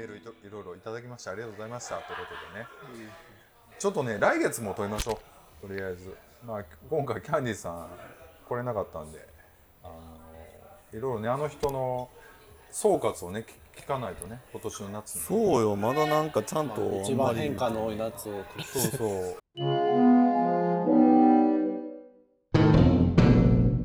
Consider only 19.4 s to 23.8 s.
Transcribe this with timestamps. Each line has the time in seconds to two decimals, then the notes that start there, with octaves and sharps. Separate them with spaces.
19.57 C#3 G#3 F4 F#7
19.87 B3 F#5
20.35 F3 G#5
20.85 G3 B3 D#4 B4 C#5
22.54 A2 D#3
22.74 E1 F2
23.18 F1 A#1 B2 D3